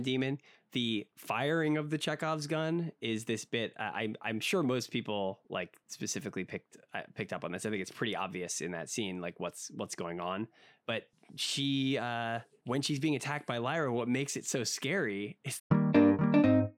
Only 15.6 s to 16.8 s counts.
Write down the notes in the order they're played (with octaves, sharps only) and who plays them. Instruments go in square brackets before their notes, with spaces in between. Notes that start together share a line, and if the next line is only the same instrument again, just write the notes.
[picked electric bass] D#3 G3 A#3
[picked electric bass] G2 [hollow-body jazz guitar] A#3 D4
[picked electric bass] D#3 G3 A#3
[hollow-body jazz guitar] D4
[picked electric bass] G#2 [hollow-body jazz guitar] C4 D#4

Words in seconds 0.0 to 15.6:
daemon, the firing of the Chekhov's gun is this bit. I, I'm sure most people like specifically picked uh, picked up on this. I think it's pretty obvious in that scene, like what's what's going on. But she uh, when she's being attacked by Lyra, what makes it so scary is